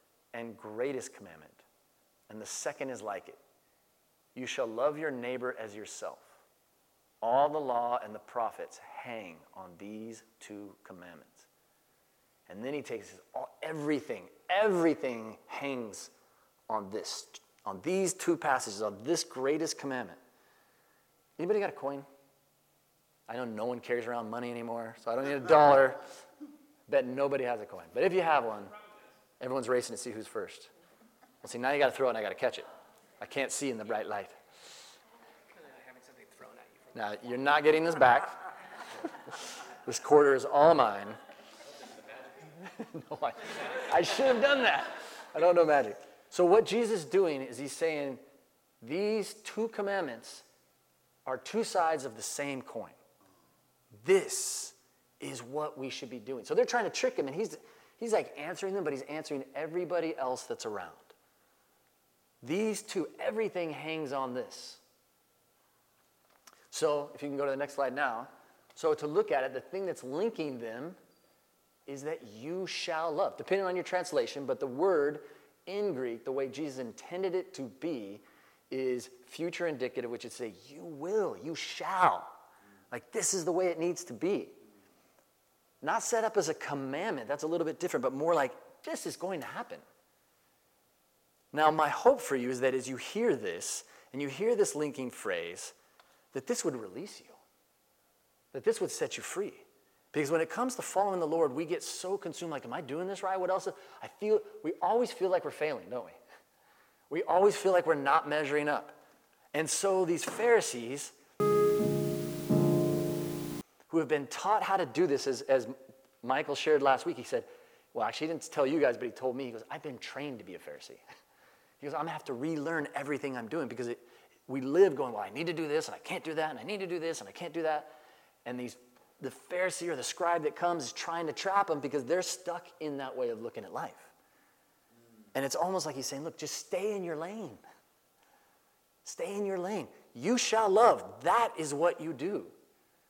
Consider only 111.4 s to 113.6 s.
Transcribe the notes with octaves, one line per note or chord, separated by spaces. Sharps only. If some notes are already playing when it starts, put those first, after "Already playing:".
Already playing: D3 F3 G#3 G#4
D3 F3 G#3
D3 F3 G#3